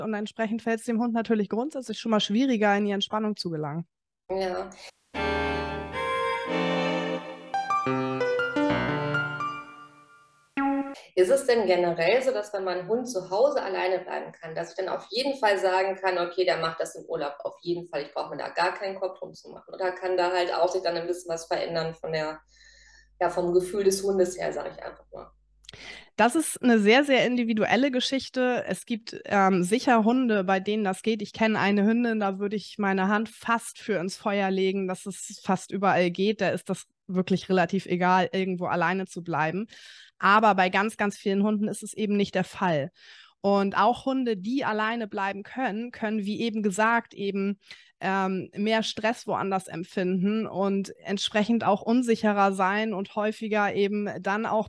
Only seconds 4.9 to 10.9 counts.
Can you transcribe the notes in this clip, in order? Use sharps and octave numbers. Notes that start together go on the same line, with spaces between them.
D#2 C#3 G3 A5
A#4 C5 G#6
F3 C4 D#4 F#4 A4 D5
G5
D6
C3
B4
F6
D4
B1
D3
F6
D6
C#4